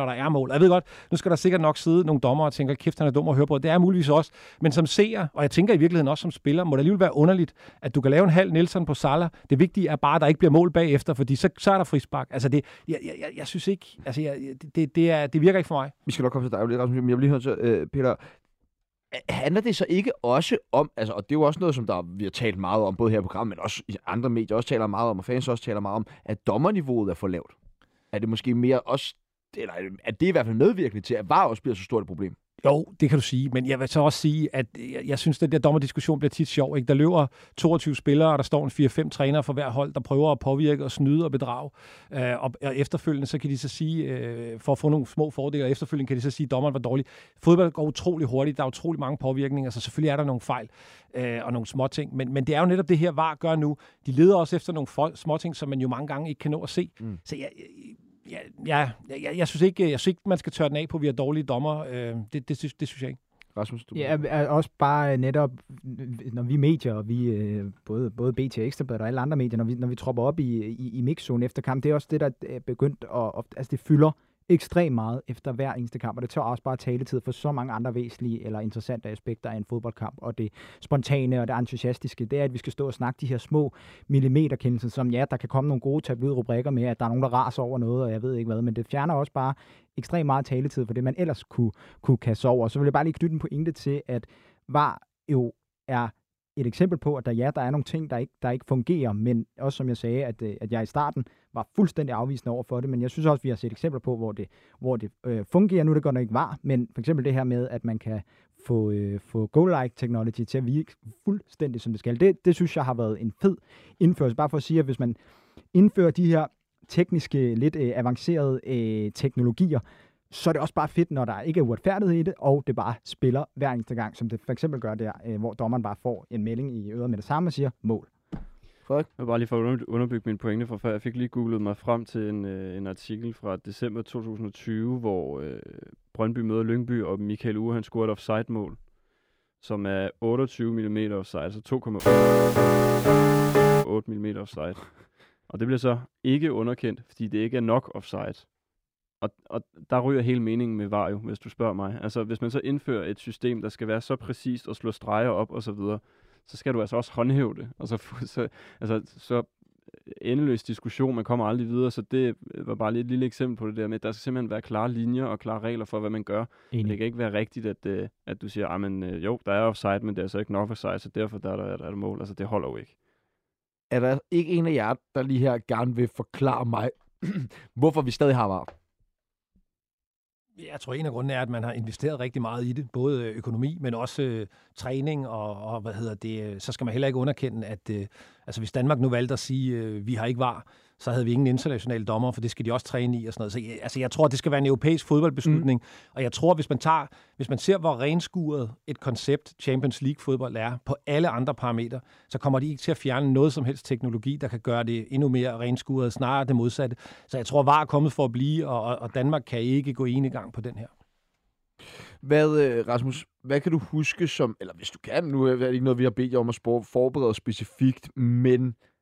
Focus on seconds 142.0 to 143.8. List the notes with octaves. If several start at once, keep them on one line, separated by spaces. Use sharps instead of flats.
B2 G#3 B3 D4
B2 G#3 B3 D4
D3 G#3 D4 G#4 D5
D3 G#3 D4 G#4 D5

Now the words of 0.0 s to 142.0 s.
der er mål. Jeg ved godt, nu skal der sikkert nok sidde nogle dommer og tænke, kæft, han er dum at høre på. Det er muligvis også. Men som seer, og jeg tænker i virkeligheden også som spiller, må det alligevel være underligt, at du kan lave en halv Nelson på Salah. Det vigtige er bare, at der ikke bliver mål bagefter, fordi så, så er der frispark. Altså, det, jeg, jeg, jeg, jeg synes ikke, altså, jeg, det, det, er, det virker ikke for mig. Vi skal nok komme til dig, men jeg vil lige høre til, øh, Peter, handler det så ikke også om, altså, og det er jo også noget, som der, vi har talt meget om, både her på programmet, men også i andre medier også taler meget om, og fans også taler meget om, at dommerniveauet er for lavt? Er det måske mere også, eller er det i hvert fald medvirkende til, at VAR også bliver så stort et problem? Jo, det kan du sige, men jeg vil så også sige, at jeg, jeg synes, at den der dommerdiskussion bliver tit sjov. Ikke? Der løber 22 spillere, og der står en 4-5 trænere for hver hold, der prøver at påvirke og snyde og bedrage. Øh, og, og efterfølgende, så kan de så sige, øh, for at få nogle små fordele, og efterfølgende kan de så sige, at dommeren var dårlig. Fodbold går utrolig hurtigt, der er utrolig mange påvirkninger, så selvfølgelig er der nogle fejl øh, og nogle små ting. Men, men det er jo netop det her, VAR gør nu. De leder også efter nogle små ting, som man jo mange gange ikke kan nå at se. Mm. Så jeg, ja, ja, jeg, jeg, synes ikke, jeg synes ikke, man skal tørre den af på, at vi har dårlige dommer. Øh, det, det, synes, det synes jeg ikke. Rasmus, du Ja, også bare netop, når vi medier, og vi, øh, både, både BT Ekstrabladet og alle andre medier, når vi, når vi tropper op i, i, i mixzone efter kamp, det er også det, der er begyndt at, altså det fylder ekstremt meget efter hver eneste kamp, og det tager også bare taletid for så mange andre væsentlige eller interessante aspekter af en fodboldkamp, og det spontane og det entusiastiske, det er, at vi skal stå og snakke de her små millimeterkendelser, som ja, der kan komme nogle gode tabloidrubrikker med, at der er nogen, der raser over noget, og jeg ved ikke hvad, men det fjerner også bare ekstremt meget taletid for det, man ellers kunne, kunne kaste over. Så vil jeg bare lige knytte en pointe til, at var jo er et eksempel på, at der, ja, der er nogle ting, der ikke, der ikke fungerer, men også som jeg sagde, at, øh, at jeg i starten var fuldstændig afvisende over for det, men jeg synes også, at vi har set eksempler på, hvor det, hvor det øh, fungerer. Nu er det godt nok ikke var, men for eksempel det her med, at man kan få, øh, få Go-like technology til at virke fuldstændig som det skal. Det, det synes jeg har været en fed indførelse, bare for at sige, at hvis man indfører de her tekniske, lidt øh, avancerede øh, teknologier, så er det også bare fedt, når der ikke er uretfærdighed i det, og det bare spiller hver eneste gang, som det for eksempel gør der, øh, hvor dommeren bare får en melding i øret med det samme og siger mål. Frederik? Jeg vil bare lige for at underbygge mine pointe fra før. Jeg fik lige googlet mig frem til en, øh, en artikel fra december 2020, hvor øh, Brøndby møder Lyngby, og Michael Ure han scorede et offside-mål, som er 28 mm offside, altså